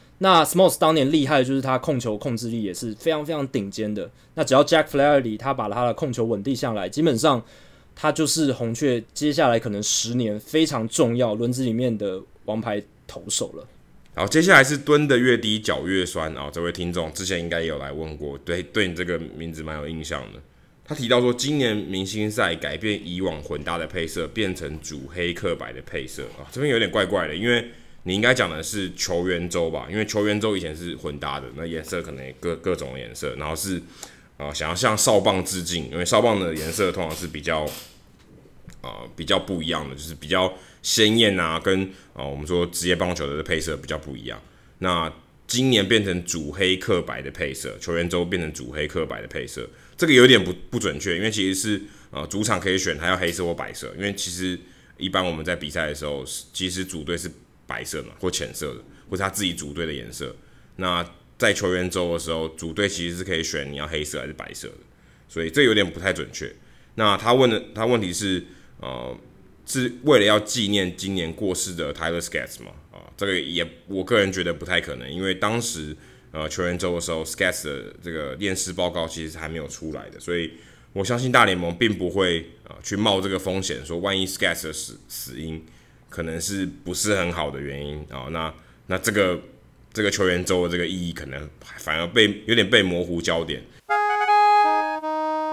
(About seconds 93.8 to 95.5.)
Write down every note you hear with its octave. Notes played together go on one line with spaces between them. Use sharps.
G#4 F5
F#5
F#5
G#4 G#5
D#4
D#4